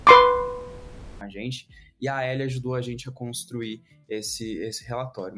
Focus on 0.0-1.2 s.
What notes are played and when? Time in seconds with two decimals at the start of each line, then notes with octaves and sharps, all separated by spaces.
0.07 B4 C6 D6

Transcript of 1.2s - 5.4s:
a gente, e a Ellie ajudou a gente a construir esse, esse relatório.